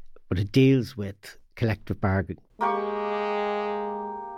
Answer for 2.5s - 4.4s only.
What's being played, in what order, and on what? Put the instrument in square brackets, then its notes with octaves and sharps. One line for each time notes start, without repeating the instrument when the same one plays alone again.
[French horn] G#3 [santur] A#3 G4 C#6